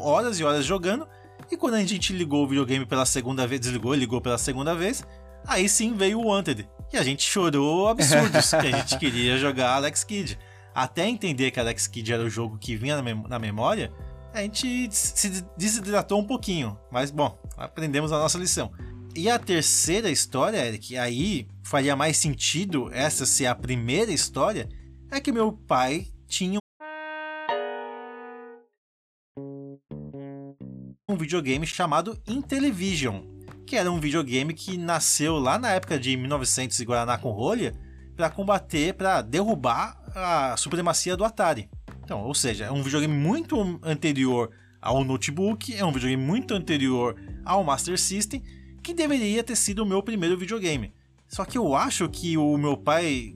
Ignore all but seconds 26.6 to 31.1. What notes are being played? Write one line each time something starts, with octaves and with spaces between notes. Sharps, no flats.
D#4
B3 G#4 A#4 D5 F5 F#5 G#5 A#5
C#3
D2
C#3
C2